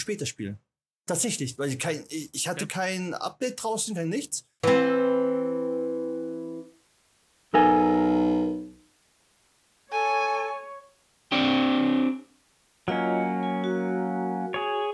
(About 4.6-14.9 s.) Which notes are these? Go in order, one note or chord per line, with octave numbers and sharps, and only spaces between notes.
E3 C4
B1 A4 A#4 G#5
A4 C#5 G#5
C4 D4 G4
F#3 A#3 C#4 F4 D#5
G#5
F#4
G#4 C#5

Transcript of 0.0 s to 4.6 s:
später spielen. Tatsächlich, weil ich kein, ich ich hatte Ja. kein Update draußen, kein nichts.